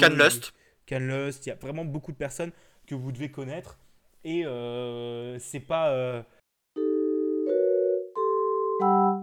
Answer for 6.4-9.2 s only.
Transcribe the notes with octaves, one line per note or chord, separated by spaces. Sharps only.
D#4 G4 A4
F#4 A#4 B4 C#5
G4 A4 C6
G3 G4 F#5 G5 B5 E6